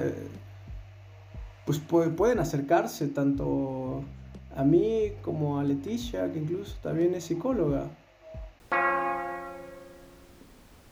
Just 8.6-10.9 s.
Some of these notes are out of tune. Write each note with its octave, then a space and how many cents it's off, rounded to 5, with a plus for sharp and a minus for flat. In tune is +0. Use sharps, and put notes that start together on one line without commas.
F3 +0 C#4 -25 F4 +0